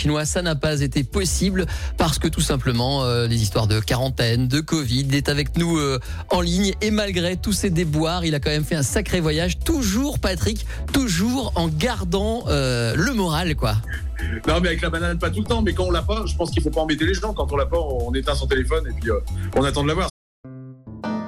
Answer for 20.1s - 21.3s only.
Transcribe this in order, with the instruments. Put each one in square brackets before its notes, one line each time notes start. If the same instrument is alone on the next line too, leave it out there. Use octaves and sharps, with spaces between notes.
[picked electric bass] C3
G#1 D#2 A2
[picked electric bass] G2 B2 F3 [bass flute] A3 [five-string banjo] D4 D#4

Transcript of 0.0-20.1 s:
chinois. Ça n'a pas été possible parce que tout simplement, euh, les histoires de quarantaine, de Covid, il est avec nous euh, en ligne. Et malgré tous ces déboires, il a quand même fait un sacré voyage. Toujours, Patrick, toujours en gardant le moral, quoi. Non, mais avec la banane, pas tout le temps. Mais quand on l'a pas, je pense qu'il faut pas embêter les gens. Quand on l'a pas, on éteint son téléphone et puis euh, on attend de l'avoir.